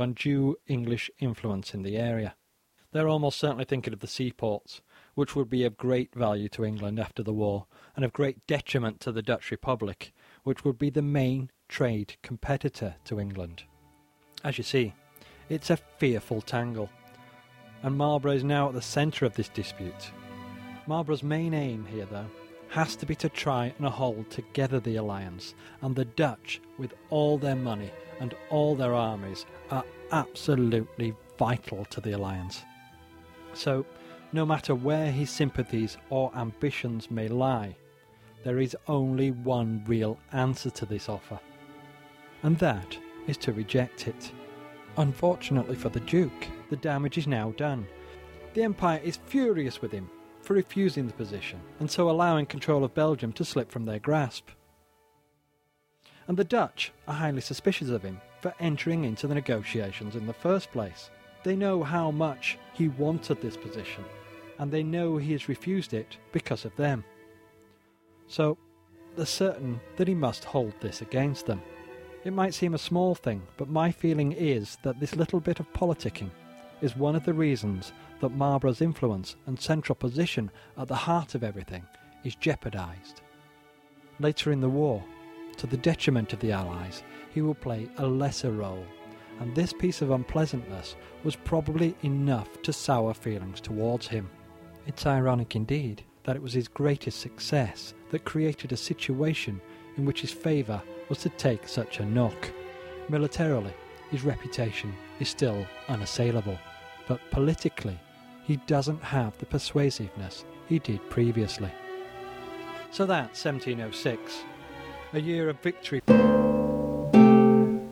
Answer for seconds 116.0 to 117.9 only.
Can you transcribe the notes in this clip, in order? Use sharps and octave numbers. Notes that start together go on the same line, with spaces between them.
D2 B3 C5
C3 A3 G4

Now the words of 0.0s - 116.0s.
undue English influence in the area. They're almost certainly thinking of the seaports, which would be of great value to England after the war, and of great detriment to the Dutch Republic, which would be the main trade competitor to England. As you see, it's a fearful tangle, and Marlborough is now at the centre of this dispute. Marlborough's main aim here, though, has to be to try and hold together the alliance, and the Dutch, with all their money and all their armies, are absolutely vital to the alliance. So, no matter where his sympathies or ambitions may lie, there is only one real answer to this offer, and that is to reject it. Unfortunately for the Duke, the damage is now done. The Empire is furious with him for refusing the position, and so allowing control of Belgium to slip from their grasp. And the Dutch are highly suspicious of him for entering into the negotiations in the first place. They know how much he wanted this position, and they know he has refused it because of them. So, they're certain that he must hold this against them. It might seem a small thing, but my feeling is that this little bit of politicking is one of the reasons that Marlborough's influence and central position at the heart of everything is jeopardised. Later in the war, to the detriment of the Allies, he will play a lesser role, and this piece of unpleasantness was probably enough to sour feelings towards him. It's ironic indeed that it was his greatest success that created a situation in which his favour was to take such a knock. Militarily, his reputation is still unassailable, but politically, he doesn't have the persuasiveness he did previously. So that's 1706. A year of victory